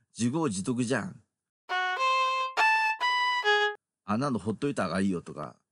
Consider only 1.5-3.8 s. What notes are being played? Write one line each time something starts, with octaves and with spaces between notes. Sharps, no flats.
F#4
C5
A5
B5
G#4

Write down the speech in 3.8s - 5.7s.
あんなのほっといた方がいいよとか、